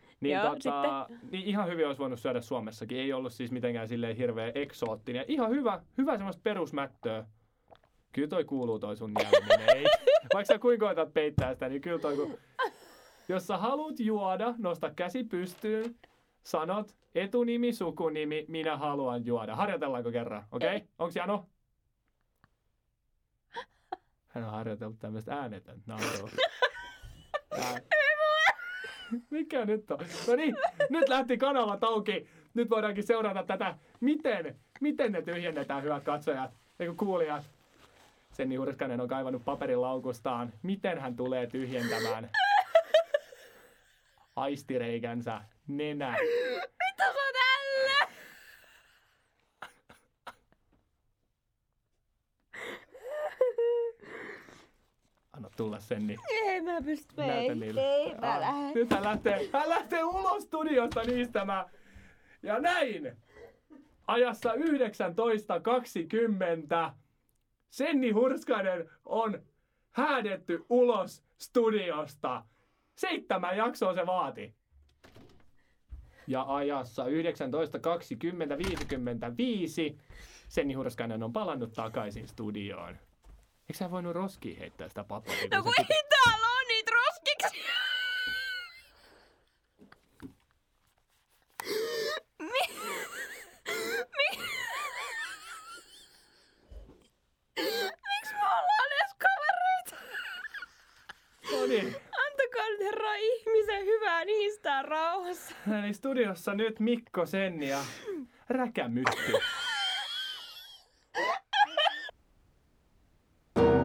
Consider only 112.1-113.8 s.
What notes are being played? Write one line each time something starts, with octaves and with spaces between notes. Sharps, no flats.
E2 C3 G3 B3 A#4